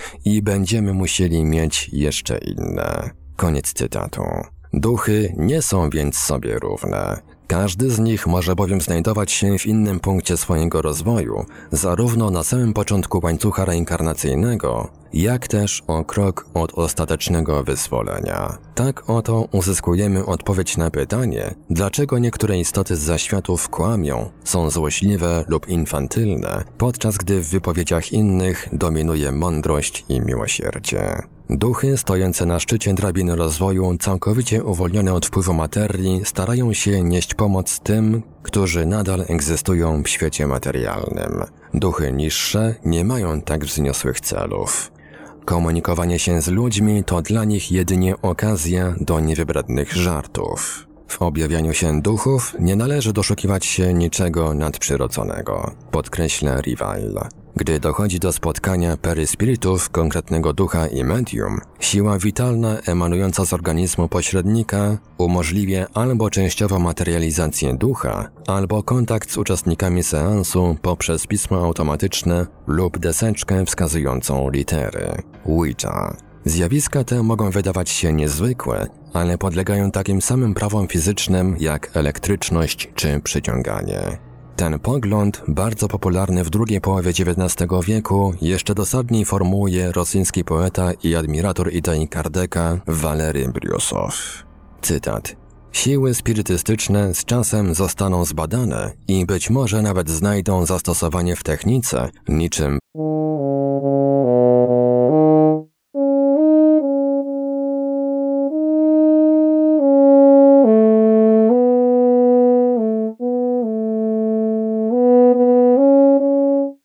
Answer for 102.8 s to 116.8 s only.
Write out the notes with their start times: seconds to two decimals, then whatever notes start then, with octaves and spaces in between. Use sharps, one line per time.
102.96 D#3
103.39 C#3
103.81 C#3
104.24 B2
104.67 B2
105.09 D#3
105.95 C#4
106.38 D#4
106.81 C#4
107.23 C#4
108.51 D#4
109.79 C#4
110.65 A3
111.50 B3
112.78 A3
113.21 B3
113.64 A3
114.92 B3
115.34 B3
115.77 C#4
116.20 C#4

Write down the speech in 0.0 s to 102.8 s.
i będziemy musieli mieć jeszcze inne. Koniec cytatu. Duchy nie są więc sobie równe. Każdy z nich może bowiem znajdować się w innym punkcie swojego rozwoju, zarówno na samym początku łańcucha reinkarnacyjnego, jak też o krok od ostatecznego wyzwolenia. Tak oto uzyskujemy odpowiedź na pytanie, dlaczego niektóre istoty z zaświatów kłamią, są złośliwe lub infantylne, podczas gdy w wypowiedziach innych dominuje mądrość i miłosierdzie. Duchy stojące na szczycie drabiny rozwoju, całkowicie uwolnione od wpływu materii, starają się nieść pomoc tym, którzy nadal egzystują w świecie materialnym. Duchy niższe nie mają tak wzniosłych celów. Komunikowanie się z ludźmi to dla nich jedynie okazja do niewybrednych żartów. W objawianiu się duchów nie należy doszukiwać się niczego nadprzyrodzonego, podkreśla Rivale. Gdy dochodzi do spotkania peryspiritów konkretnego ducha i medium, siła witalna emanująca z organizmu pośrednika umożliwia albo częściową materializację ducha, albo kontakt z uczestnikami seansu poprzez pismo automatyczne lub deseczkę wskazującą litery. Ouija. Zjawiska te mogą wydawać się niezwykłe, ale podlegają takim samym prawom fizycznym jak elektryczność czy przyciąganie. Ten pogląd, bardzo popularny w drugiej połowie XIX wieku, jeszcze dosadniej formułuje rosyjski poeta i admirator idei Kardeka Walery Briusow. Cytat. Siły spirytystyczne z czasem zostaną zbadane i być może nawet znajdą zastosowanie w technice, niczym